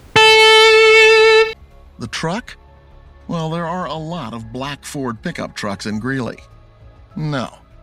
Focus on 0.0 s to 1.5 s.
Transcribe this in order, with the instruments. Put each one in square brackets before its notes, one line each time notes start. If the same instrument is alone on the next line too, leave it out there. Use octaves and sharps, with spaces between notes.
[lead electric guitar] A4